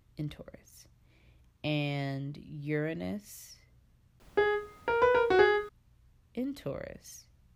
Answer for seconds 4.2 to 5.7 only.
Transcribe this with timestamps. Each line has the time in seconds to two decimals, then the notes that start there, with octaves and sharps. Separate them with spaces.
4.37 G#4
4.88 A#4
5.02 B4
5.15 A#4
5.30 F#4
5.39 G#4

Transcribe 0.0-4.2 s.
in Taurus. And Uranus